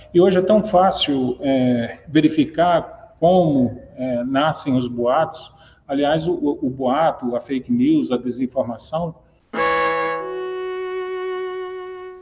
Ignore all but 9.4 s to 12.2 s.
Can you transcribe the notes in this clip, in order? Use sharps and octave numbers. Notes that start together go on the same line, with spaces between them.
E3 C#5
F#4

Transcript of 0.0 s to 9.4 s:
E hoje é tão fácil é, verificar como é, nascem os boatos. Aliás, o, o, boato, a fake news, a desinformação,